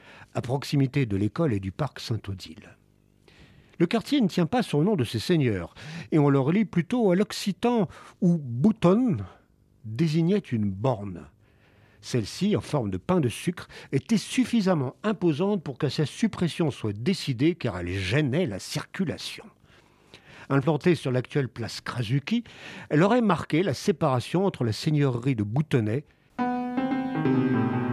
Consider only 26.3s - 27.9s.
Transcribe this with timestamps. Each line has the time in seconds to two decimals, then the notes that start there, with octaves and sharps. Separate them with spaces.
26.39 B3
26.77 C4
26.91 C4
27.15 D#3
27.25 C3
27.34 B2
27.54 A2
27.73 B2